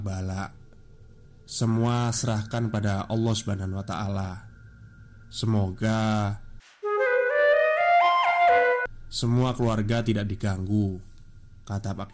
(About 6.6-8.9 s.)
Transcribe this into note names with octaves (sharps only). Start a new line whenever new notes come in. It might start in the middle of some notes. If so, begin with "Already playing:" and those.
G#4
C5
B4
D5
D#5
F5
C6
F5
B4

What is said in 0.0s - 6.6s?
bala. Semua serahkan pada Allah Subhanahu wa taala. Semoga